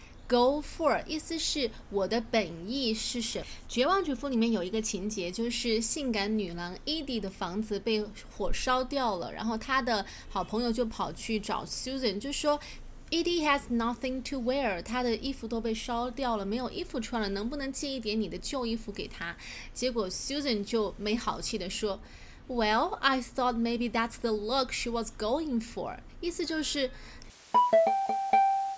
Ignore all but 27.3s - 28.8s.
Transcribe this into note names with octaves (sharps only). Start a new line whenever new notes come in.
B5
E5
G5
G5
G5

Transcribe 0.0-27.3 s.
Go for 意思是我的本意是什么？绝望主妇里面有一个情节，就是性感女郎 Edie 的房子被 火烧掉了，然后她的好朋友就跑去找 Susan，就说 Edie has nothing to wear，她的衣服都被烧掉了，没有衣服穿了，能不能借一点你的旧衣服给她？结果 Susan 就没好气的说，Well, I thought maybe that's the look she was going for，意思就是。